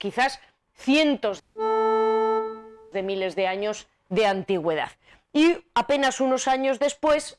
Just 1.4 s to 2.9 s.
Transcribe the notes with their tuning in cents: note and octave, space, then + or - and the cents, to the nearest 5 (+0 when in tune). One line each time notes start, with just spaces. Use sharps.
A#3 -45 A4 +0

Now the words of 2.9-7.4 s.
de miles de años de antigüedad. Y apenas unos años después,